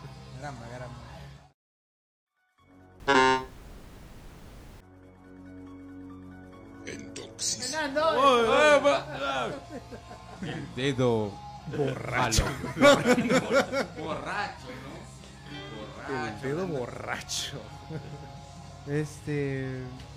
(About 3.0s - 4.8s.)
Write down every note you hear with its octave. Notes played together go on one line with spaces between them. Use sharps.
C#3
C3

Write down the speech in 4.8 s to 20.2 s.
En Toxicity. El dedo borracho. borracho, ¿no? el dedo borracho. Este.